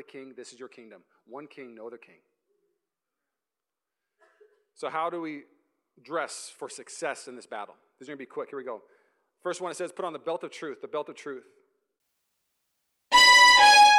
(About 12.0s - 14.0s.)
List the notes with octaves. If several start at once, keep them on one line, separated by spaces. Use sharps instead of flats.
B5
G#5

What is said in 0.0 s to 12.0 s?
king. This is your kingdom. One king, no other king. So, how do we dress for success in this battle? This is going to be quick. Here we go. First one, it says, Put on the belt of truth, the belt of truth.